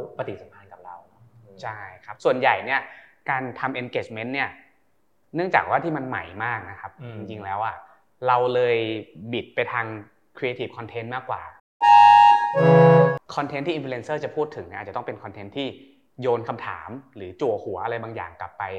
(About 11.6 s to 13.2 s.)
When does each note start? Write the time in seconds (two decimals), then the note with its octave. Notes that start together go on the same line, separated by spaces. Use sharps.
11.82 G#5 A#5
12.56 C#3 E3 C#5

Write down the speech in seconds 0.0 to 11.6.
ปฏิสัมพันธ์กับเราเนอะอืมใช่ครับ ส่วนใหญ่เนี่ย การทำ engagement เนี่ย เนื่องจากว่าที่มันใหม่มากนะครับ จริงๆแล้วอะเราเลยบิดไปทาง Creative Content มากกว่า